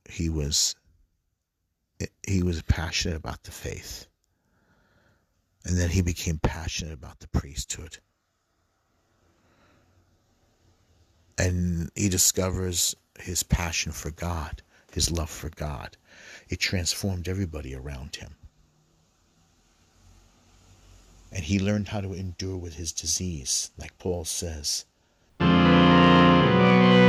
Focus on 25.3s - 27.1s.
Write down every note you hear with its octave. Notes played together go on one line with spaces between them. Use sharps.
F2 D3 F3 G#3 C4 A4
B4
A#4
B2 F#3 B3
D5
C#5
C5
B4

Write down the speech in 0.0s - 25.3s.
he was he was passionate about the faith. And then he became passionate about the priesthood. And he discovers his passion for God, his love for God. It transformed everybody around him. And he learned how to endure with his disease. Like Paul says,